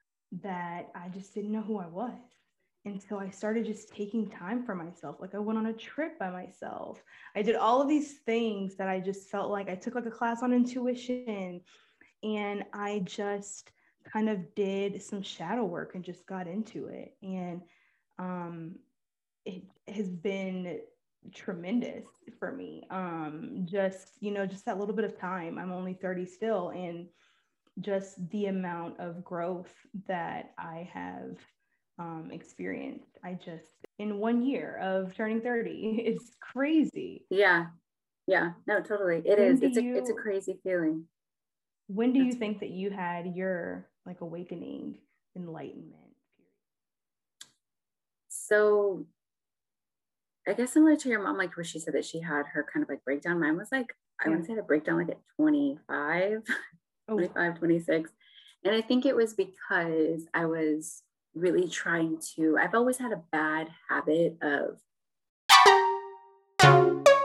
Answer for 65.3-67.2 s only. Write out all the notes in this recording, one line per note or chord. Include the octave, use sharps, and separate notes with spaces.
F#5 G5 A5 B5 C#6 D6
G4 A#5
C#3 F4 F#4
C#5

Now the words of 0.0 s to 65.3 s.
that I just didn't know who I was. And so I started just taking time for myself. Like I went on a trip by myself. I did all of these things that I just felt like I took like a class on intuition and I just kind of did some shadow work and just got into it. And um, it has been tremendous for me. Um, just, you know, just that little bit of time. I'm only 30 still. And just the amount of growth that I have um, experienced. I just, in one year of turning 30, it's crazy. Yeah. Yeah. No, totally. It when is. It's you, a, it's a crazy feeling. When do That's you think that you had your like awakening enlightenment? So I guess similar to your mom, like where she said that she had her kind of like breakdown. Mine was like, I wouldn't say the breakdown like at 25, oh. 25, 26. And I think it was because I was really trying to, I've always had a bad habit of